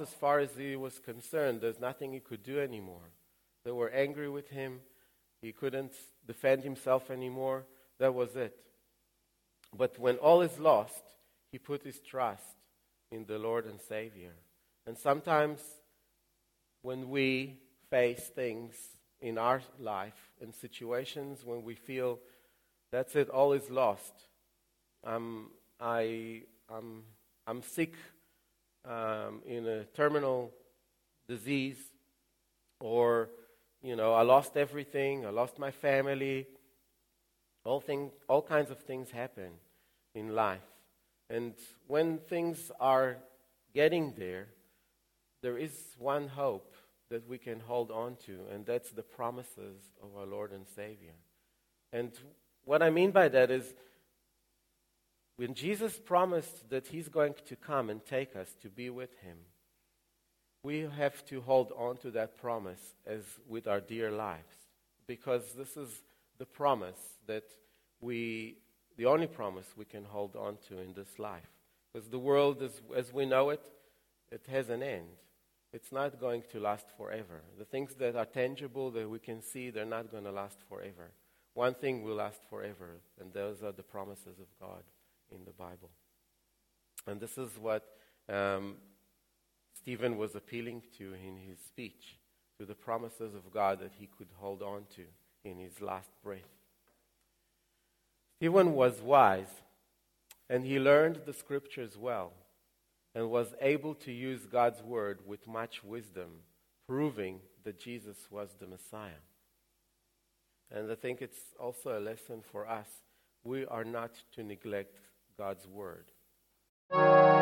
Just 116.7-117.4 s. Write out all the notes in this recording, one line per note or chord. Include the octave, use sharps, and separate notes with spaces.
D#3 F#3 C#5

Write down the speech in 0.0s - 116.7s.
as far as he was concerned. There's nothing he could do anymore. They were angry with him. He couldn't defend himself anymore. That was it. But when all is lost, he put his trust in the Lord and Savior. And sometimes when we face things in our life, in situations when we feel that's it, all is lost. I'm, I, I'm, I'm sick um, in a terminal disease, or, you know, I lost everything, I lost my family. All, thing, all kinds of things happen in life. And when things are getting there, there is one hope that we can hold on to, and that's the promises of our Lord and Savior. And what I mean by that is when Jesus promised that He's going to come and take us to be with Him, we have to hold on to that promise as with our dear lives, because this is the promise that we, the only promise we can hold on to in this life. Because the world, as, as we know it, it has an end it's not going to last forever. The things that are tangible, that we can see, they're not going to last forever. One thing will last forever, and those are the promises of God in the Bible. And this is what um, Stephen was appealing to in his speech to the promises of God that he could hold on to in his last breath. Stephen was wise, and he learned the scriptures well and was able to use God's word with much wisdom, proving that Jesus was the Messiah. And I think it's also a lesson for us. We are not to neglect God's word.